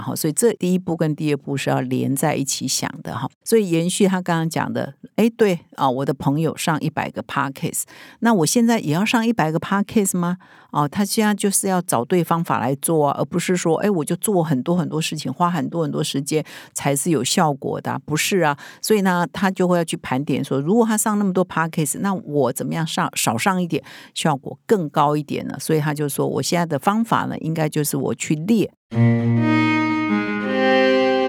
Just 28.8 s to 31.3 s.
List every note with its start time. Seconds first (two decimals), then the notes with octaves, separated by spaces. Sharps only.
28.93 A#2
29.39 D#4
30.09 G#3
30.45 C4 G4